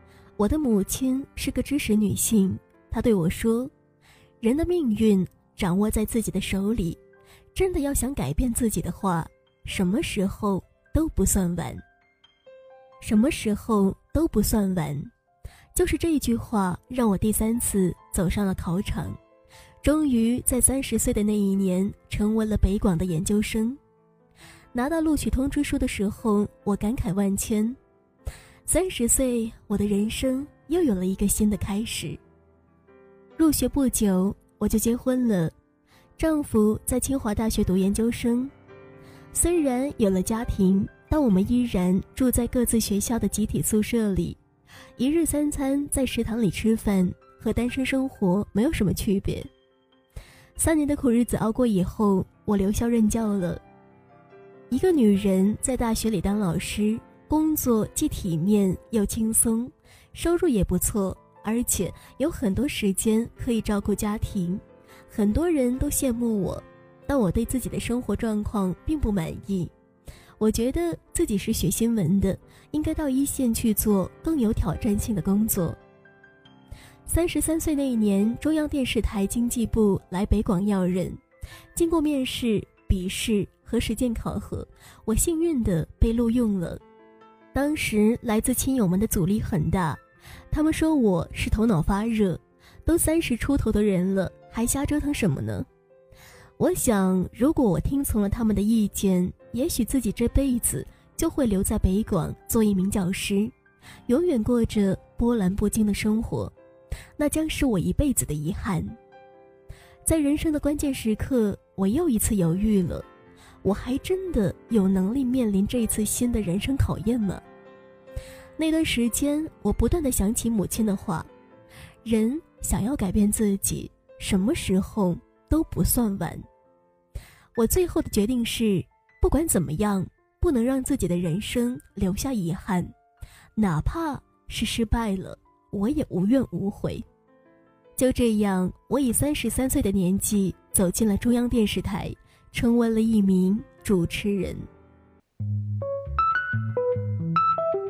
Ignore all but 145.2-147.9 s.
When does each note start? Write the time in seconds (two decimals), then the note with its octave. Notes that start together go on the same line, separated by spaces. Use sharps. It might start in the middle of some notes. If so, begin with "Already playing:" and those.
145.40 G#2
145.82 C#5
146.07 C#2
146.19 E6
146.35 F#6
146.53 A2
146.77 B4
146.96 G#2
147.20 E3
147.36 E6
147.58 E5
147.74 G4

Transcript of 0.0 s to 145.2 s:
我的母亲是个知识女性，她对我说：“人的命运掌握在自己的手里，真的要想改变自己的话，什么时候都不算晚。什么时候都不算晚。”就是这一句话，让我第三次走上了考场，终于在三十岁的那一年成为了北广的研究生。拿到录取通知书的时候，我感慨万千。三十岁，我的人生又有了一个新的开始。入学不久，我就结婚了，丈夫在清华大学读研究生。虽然有了家庭，但我们依然住在各自学校的集体宿舍里，一日三餐在食堂里吃饭，和单身生活没有什么区别。三年的苦日子熬过以后，我留校任教了。一个女人在大学里当老师。工作既体面又轻松，收入也不错，而且有很多时间可以照顾家庭。很多人都羡慕我，但我对自己的生活状况并不满意。我觉得自己是学新闻的，应该到一线去做更有挑战性的工作。三十三岁那一年，中央电视台经济部来北广要人，经过面试、笔试和实践考核，我幸运的被录用了。当时来自亲友们的阻力很大，他们说我是头脑发热，都三十出头的人了，还瞎折腾什么呢？我想，如果我听从了他们的意见，也许自己这辈子就会留在北广做一名教师，永远过着波澜不惊的生活，那将是我一辈子的遗憾。在人生的关键时刻，我又一次犹豫了。我还真的有能力面临这一次新的人生考验吗？那段时间，我不断的想起母亲的话：人想要改变自己，什么时候都不算晚。我最后的决定是，不管怎么样，不能让自己的人生留下遗憾，哪怕是失败了，我也无怨无悔。就这样，我以三十三岁的年纪走进了中央电视台。成为了一名主持人。